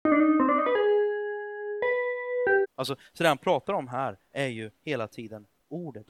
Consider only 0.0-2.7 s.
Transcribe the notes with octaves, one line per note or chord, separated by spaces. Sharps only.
D#4
D4
D#4
C4
D4
D#4
B4
G#4
B4
G4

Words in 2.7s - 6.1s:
Alltså, så det han pratar om här är ju hela tiden ordet.